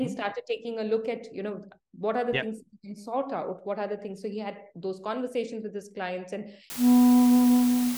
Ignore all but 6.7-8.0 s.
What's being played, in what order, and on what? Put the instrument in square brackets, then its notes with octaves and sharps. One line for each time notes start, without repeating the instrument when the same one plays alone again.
[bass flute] B3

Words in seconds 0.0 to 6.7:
he started taking a look at you know what are the things he can sort out? What are the things? So he had those conversations with his clients and